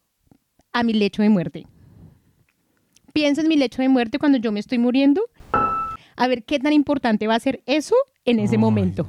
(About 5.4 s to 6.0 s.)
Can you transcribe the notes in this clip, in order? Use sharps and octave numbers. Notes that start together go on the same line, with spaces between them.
E6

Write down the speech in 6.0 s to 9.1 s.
a ver qué tan importante va a ser eso en ese Ay, momento.